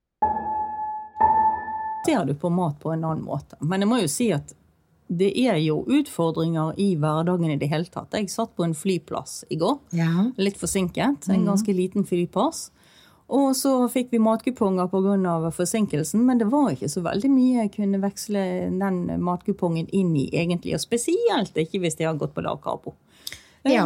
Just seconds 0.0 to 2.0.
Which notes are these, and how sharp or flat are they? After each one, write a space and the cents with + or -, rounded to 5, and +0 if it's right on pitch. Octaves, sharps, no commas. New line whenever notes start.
A5 -45
A5 -15